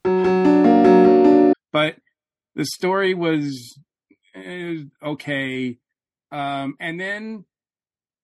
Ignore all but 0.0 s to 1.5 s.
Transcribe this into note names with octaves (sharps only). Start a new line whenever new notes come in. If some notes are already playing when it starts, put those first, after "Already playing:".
F#3
F#3
D4
A#3
F#3
F#3
D4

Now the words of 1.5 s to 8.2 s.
But the story was eh, okay. Um, and then